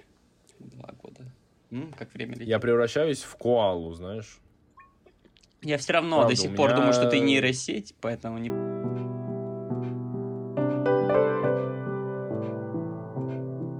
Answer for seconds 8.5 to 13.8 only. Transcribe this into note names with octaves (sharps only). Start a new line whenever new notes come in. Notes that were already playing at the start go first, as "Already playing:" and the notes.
Already playing: B2 G3 E4
B2
G3
B2
G3
C3 D4
G4 B4
G3
D5
A4 C5
C3 B4 D5
G3
A2
E3
C3
E3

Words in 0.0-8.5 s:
Два года. М, как время летит. Я превращаюсь в коалу, знаешь. Я все равно Правда, до сих у пор меня- думаю, что ты нейросеть, поэтому не